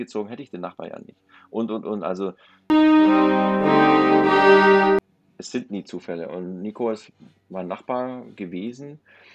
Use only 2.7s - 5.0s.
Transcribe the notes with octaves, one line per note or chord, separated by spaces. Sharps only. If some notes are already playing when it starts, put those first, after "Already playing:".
Already playing: D#4
G3 C4
D3 A3 C4 D#4 G4
G3 D4 D#4 G4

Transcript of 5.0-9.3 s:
es sind nie Zufälle. Und Nico ist mein Nachbar gewesen